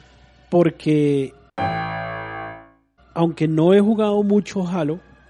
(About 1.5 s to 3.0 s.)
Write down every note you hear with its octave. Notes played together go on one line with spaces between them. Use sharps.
A1 G5